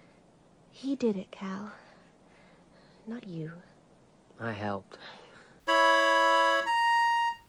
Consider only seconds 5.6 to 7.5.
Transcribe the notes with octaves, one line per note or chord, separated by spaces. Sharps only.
E4 C#5 B5
A#5